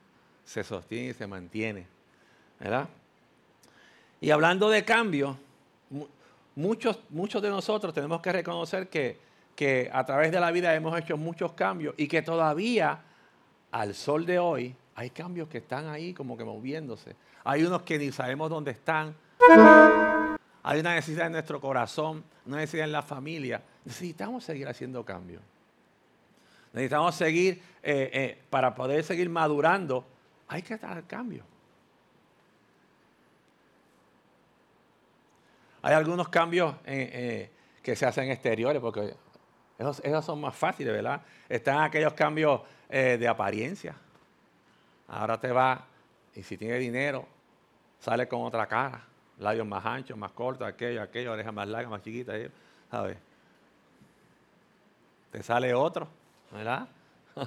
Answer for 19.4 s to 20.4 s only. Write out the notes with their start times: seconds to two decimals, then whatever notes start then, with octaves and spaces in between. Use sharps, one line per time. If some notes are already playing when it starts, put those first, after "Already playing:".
19.42 B4
19.49 E4
19.56 A3
19.63 D#4